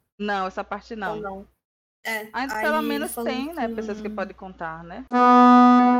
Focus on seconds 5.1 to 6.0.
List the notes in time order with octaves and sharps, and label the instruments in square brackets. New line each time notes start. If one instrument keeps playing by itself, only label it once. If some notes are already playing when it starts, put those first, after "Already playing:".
[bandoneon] B3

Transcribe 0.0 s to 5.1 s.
Não, essa parte Ou não. É, aí pelo menos tem, né? Pessoas que podem contar, né?